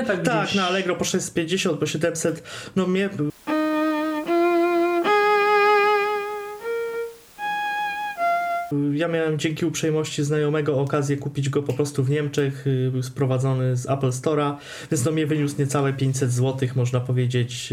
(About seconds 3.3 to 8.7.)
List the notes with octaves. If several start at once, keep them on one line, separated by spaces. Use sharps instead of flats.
D#4
F4
G#4
A#4
G#5
F5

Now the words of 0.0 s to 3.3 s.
Tak, tak na Allegro po 650, po 700 no mnie,